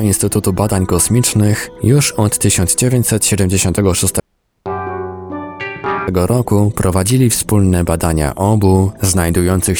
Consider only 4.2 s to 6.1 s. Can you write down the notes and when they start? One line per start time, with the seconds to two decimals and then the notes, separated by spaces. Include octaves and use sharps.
4.66 F#2 G4
4.87 F#4
5.30 D4 D5
5.60 G4 C#5
5.84 C#3 G3 D#4 G4 G#4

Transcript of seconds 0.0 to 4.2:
Instytutu Badań Kosmicznych już od 1976